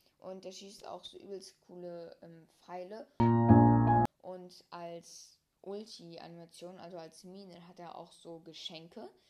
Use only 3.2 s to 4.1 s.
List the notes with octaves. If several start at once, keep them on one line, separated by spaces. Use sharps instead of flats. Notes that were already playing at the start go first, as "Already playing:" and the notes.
Already playing: A#2 A#5
A#1 G#5
G#5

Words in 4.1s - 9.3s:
Und als Ulti-Animation, also als Mine, hat er auch so Geschenke.